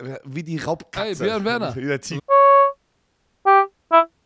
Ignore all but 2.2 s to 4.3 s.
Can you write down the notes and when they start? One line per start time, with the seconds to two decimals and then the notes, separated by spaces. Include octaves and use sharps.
2.30 C#5
3.46 G4
3.92 E4